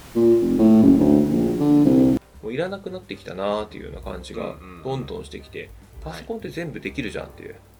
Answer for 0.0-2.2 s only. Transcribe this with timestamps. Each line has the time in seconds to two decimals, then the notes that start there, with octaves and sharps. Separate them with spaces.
0.15 A#2
0.41 F1
0.58 A2
0.83 F#1
0.99 D2
1.31 A#1
1.60 D3
1.85 C2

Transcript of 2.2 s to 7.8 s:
もういらなくなってきたなっていうような感じがどんどんしてきて、パソコンって全部できるじゃんっていう、